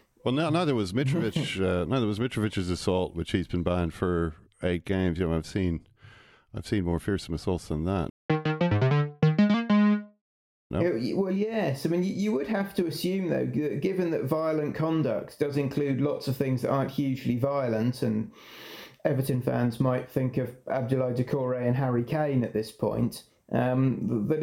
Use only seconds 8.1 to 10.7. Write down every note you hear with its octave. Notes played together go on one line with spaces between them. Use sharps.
D#3
D#3
F3
G#2
C3
D3
D#3
G#3
G#3
A#3
G#3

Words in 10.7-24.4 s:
No? Well, yes. I mean, you would have to assume, though, that given that violent conduct does include lots of things that aren't hugely violent, and Everton fans might think of Abdoulaye Doucouré and Harry Kane at this point, um, that